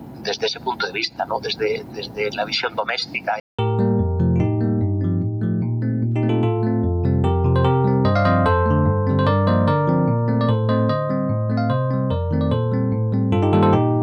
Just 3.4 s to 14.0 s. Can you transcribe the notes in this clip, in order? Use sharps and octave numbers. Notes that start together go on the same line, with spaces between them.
A2 G4 A#4
G3 A#3
F2
C3 F3 A3
F4
A2 D#4 G4
G3 A#3
G2
F3 C4
A2
F3 A3
A#2
A3 C4
A#2
D#4 G4
A3 C4
F4 A4
A2 F4 A4
A3 C4
F2
C3 G3 C4
F2 G4 A#4
C3 F3
C5
C3 G4 A#4
G3 C4
G2 C5 D#5
D5 F5
F3 C4 C5 D#5
F2 A4 C5
D3 A3
G2
D3 G3 C4
C5
G2 A#4 D5
F3 A#3 C5 D#5
D3 A#4 D5
F3 C4
A#2
A3 C4
D5
A2 A4 C5
A3 C4 C5 D#5
D3 C5 D#5
G3 C4
A2
A3 C4
F5
C3 C5 D#5
G3 C4
F2 A#4 D5
D#3 A3 C4
D5
A#2 A4 C5
G3 C4
A2
G3 C4
G2 F4 A4
D#4 G4
D#3 G3 A#3 F4 A4
A4 C5
A#2 D#4 G4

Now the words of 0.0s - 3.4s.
desde ese punto de vista, ¿no? desde, desde la visión doméstica.